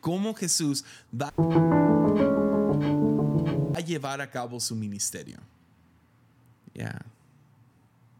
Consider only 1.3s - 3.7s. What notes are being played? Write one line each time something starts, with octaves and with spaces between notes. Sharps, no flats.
E3
E3
D4
A3
G#3
C#4
G#3
G#3
D3
D4
A3
D3
E3
C#3